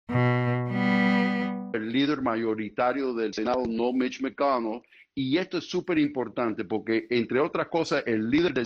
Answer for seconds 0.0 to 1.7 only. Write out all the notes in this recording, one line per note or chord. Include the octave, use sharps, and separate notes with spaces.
B2
G3 B3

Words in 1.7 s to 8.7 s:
el líder mayoritario del Senado, no Mitch McConnell. Y esto es súper importante porque, entre otras cosas, el líder del